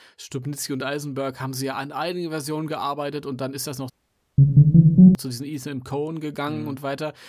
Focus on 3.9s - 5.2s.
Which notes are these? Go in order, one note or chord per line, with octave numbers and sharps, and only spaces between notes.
C#3
D3
E3
F#3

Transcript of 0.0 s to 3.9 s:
Stupnitzky und Eisenberg, haben sie ja an einigen Versionen gearbeitet und dann ist das noch